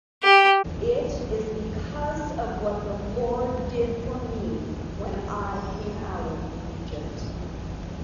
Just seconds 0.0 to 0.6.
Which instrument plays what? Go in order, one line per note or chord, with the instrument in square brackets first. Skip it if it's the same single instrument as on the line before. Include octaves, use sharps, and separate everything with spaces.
[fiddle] G4